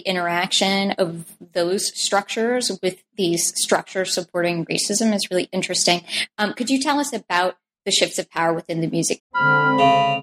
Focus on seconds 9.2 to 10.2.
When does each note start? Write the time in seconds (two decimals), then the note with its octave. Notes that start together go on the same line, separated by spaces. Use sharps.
9.35 D3 G#3 C4 B5 F6
9.79 C#3 F7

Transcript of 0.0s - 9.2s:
interaction of those structures with these structures supporting racism is really interesting. Um, could you tell us about the shifts of power within the music